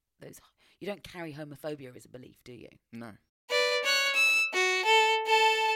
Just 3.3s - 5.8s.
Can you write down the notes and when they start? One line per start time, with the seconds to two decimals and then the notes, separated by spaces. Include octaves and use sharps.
3.49 B4 D5
3.84 C#5 F#6
4.14 E6
4.53 F#4
4.85 A4
5.26 A4 A5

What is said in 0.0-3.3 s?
those. You don't carry homophobia as a belief, do you? No.